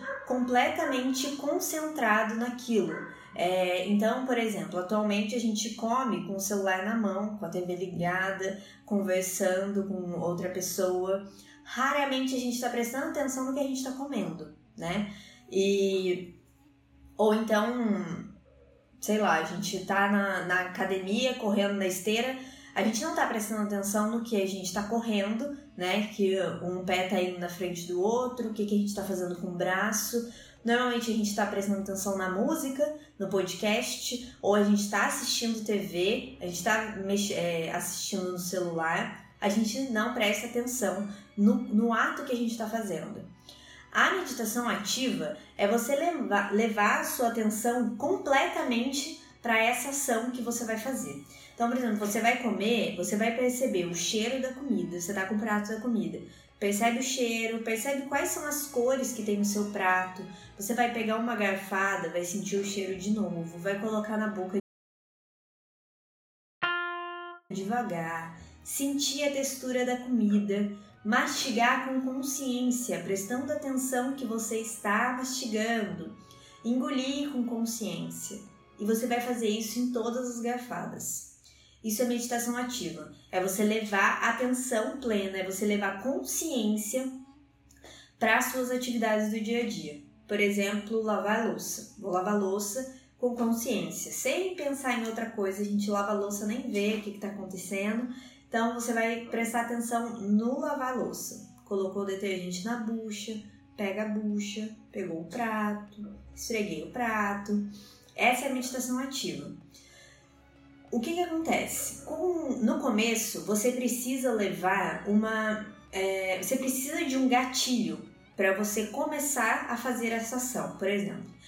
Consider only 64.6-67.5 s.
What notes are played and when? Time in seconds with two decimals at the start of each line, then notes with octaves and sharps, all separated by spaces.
66.63 F4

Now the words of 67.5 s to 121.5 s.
devagar, sentir a textura da comida, mastigar com consciência, prestando atenção que você está mastigando, engolir com consciência. E você vai fazer isso em todas as garfadas. Isso é meditação ativa. É você levar atenção plena, é você levar consciência para as suas atividades do dia a dia. Por exemplo, lavar a louça. Vou lavar a louça com consciência, sem pensar em outra coisa. A gente lava a louça nem vê o que está acontecendo. Então você vai prestar atenção no lavar a louça, colocou o detergente na bucha, pega a bucha, pegou o prato, esfreguei o prato. Essa é a meditação ativa. O que, que acontece? Com, no começo, você precisa levar uma. É, você precisa de um gatilho para você começar a fazer essa ação. Por exemplo,